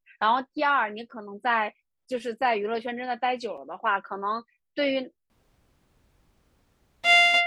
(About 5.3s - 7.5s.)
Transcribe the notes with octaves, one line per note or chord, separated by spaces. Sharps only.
F5